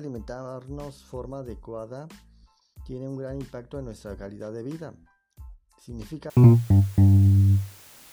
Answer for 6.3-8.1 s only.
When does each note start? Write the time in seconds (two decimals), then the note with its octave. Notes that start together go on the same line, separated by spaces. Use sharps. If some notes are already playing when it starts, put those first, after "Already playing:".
6.37 B2
6.44 A#2
6.70 G2
6.98 G2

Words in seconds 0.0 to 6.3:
alimentarnos forma adecuada tiene un gran impacto en nuestra calidad de vida. Significa